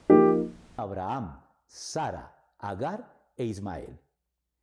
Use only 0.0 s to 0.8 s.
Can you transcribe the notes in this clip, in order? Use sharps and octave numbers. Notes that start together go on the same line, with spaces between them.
F3 A#3 D#4 G4